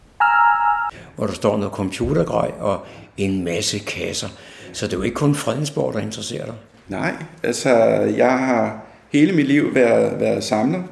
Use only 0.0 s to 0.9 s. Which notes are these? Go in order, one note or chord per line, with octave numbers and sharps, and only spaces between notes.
G#5 A#5 E6 F6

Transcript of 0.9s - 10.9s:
hvor der står noget computergrej og en masse kasser. Så det er jo ikke kun Fredensborg, der interesserer dig. Nej, altså jeg har hele mit liv været, været samler.